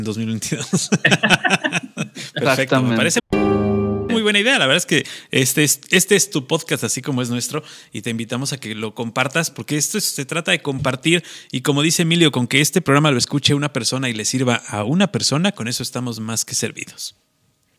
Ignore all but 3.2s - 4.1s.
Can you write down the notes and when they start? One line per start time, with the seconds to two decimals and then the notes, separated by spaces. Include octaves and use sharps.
3.33 D#2 G#2 G4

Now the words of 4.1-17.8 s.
muy buena idea. La verdad es que este es, este es tu podcast, así como es nuestro, y te invitamos a que lo compartas, porque esto se trata de compartir. Y como dice Emilio, con que este programa lo escuche una persona y le sirva a una persona, con eso estamos más que servidos.